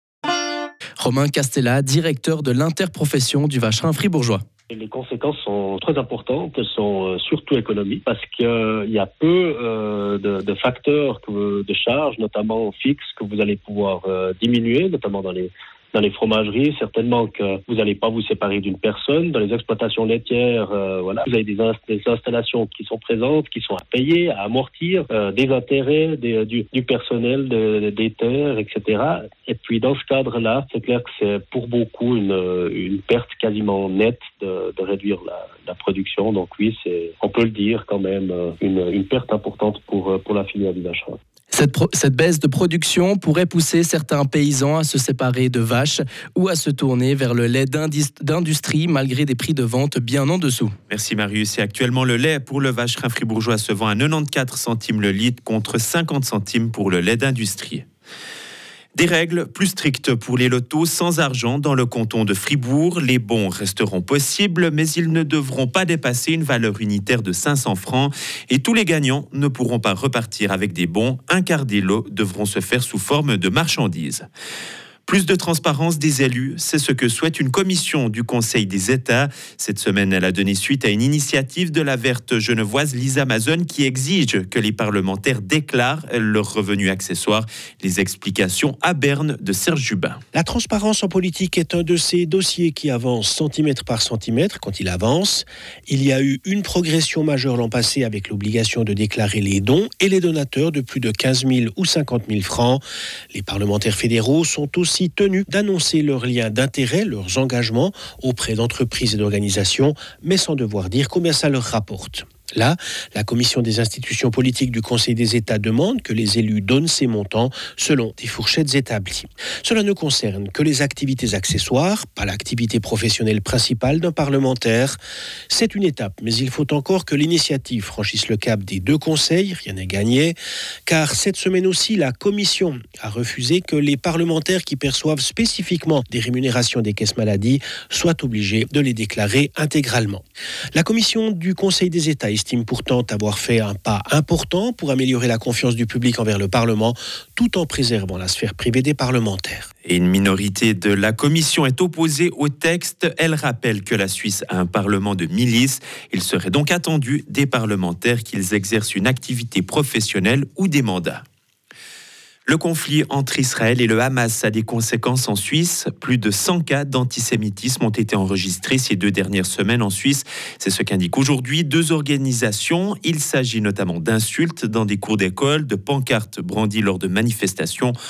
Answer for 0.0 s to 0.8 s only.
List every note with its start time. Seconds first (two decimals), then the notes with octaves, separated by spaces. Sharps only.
0.24 D4 F4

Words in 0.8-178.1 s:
Romain Castella, directeur de l'interprofession du vacherin fribourgeois. Les conséquences sont très importantes, sont euh, surtout économiques, parce qu'il euh, y a peu euh, de, facteurs de charges, notamment fixes, que vous allez pouvoir diminuer, notamment dans les dans les fromageries, certainement que vous n'allez pas vous séparer d'une personne. Dans les exploitations laitières, euh, voilà, vous avez des, installations qui sont présentes, qui sont à payer, à amortir, euh, des intérêts des, du, du, personnel, des terres, etc. Et puis dans ce cadre-là, c'est clair que c'est pour beaucoup une, une perte quasiment nette de, de réduire la, la, production. Donc oui, c'est, on peut le dire quand même, euh, une, une perte importante pour, pour la filière du achat. Cette, baisse de production pourrait pousser certains paysans à se séparer de vaches ou à se tourner vers le lait d'industrie malgré des prix de vente bien en dessous. Merci Marius. Et actuellement, le lait pour le vacherin fribourgeois se vend à 94 centimes le litre contre 50 centimes pour le lait d'industrie. Des règles plus strictes pour les lotos sans argent dans le canton de Fribourg. Les bons resteront possibles, mais ils ne devront pas dépasser une valeur unitaire de 500 francs et tous les gagnants ne pourront pas repartir avec des bons. Un quart des lots devront se faire sous forme de marchandises. Plus de transparence des élus, c'est ce que souhaite une commission du Conseil des États. Cette semaine, elle a donné suite à une initiative de la verte genevoise Lisa Amazon qui exige que les parlementaires déclarent leurs revenus accessoires. Les explications à Berne de Serge Jubin. La transparence en politique est un de ces dossiers qui avance centimètre par centimètre quand il avance. Il y a eu une progression majeure l'an passé avec l'obligation de déclarer les dons et les donateurs de plus de 15 000 ou 50 000 francs. Les parlementaires fédéraux sont aussi tenus d'annoncer leurs liens d'intérêt, leurs engagements auprès d'entreprises et d'organisations, mais sans devoir dire combien ça leur rapporte. Là, la commission des institutions politiques du Conseil des États demande que les élus donnent ces montants selon des fourchettes établies. Cela ne concerne que les activités accessoires, pas l'activité professionnelle principale d'un parlementaire. C'est une étape, mais il faut encore que l'initiative franchisse le cap des deux conseils, rien n'est gagné, car cette semaine aussi, la commission a refusé que les parlementaires qui perçoivent spécifiquement des rémunérations des caisses maladies soient obligés de les déclarer intégralement. La commission du Conseil des États estime pourtant avoir fait un pas important pour améliorer la confiance du public envers le Parlement, tout en préservant la sphère privée des parlementaires. Une minorité de la Commission est opposée au texte. Elle rappelle que la Suisse a un Parlement de milices. Il serait donc attendu des parlementaires qu'ils exercent une activité professionnelle ou des mandats. Le conflit entre Israël et le Hamas a des conséquences en Suisse. Plus de 100 cas d'antisémitisme ont été enregistrés ces deux dernières semaines en Suisse. C'est ce qu'indiquent aujourd'hui deux organisations. Il s'agit notamment d'insultes dans des cours d'école, de pancartes brandies lors de manifestations